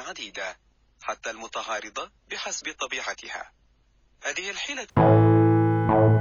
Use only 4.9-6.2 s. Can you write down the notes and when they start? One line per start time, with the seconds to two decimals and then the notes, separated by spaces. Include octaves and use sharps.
4.97 A2 E3
5.89 A2